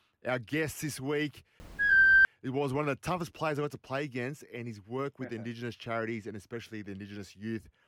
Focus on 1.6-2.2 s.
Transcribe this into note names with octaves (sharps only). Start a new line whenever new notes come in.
G#6
G6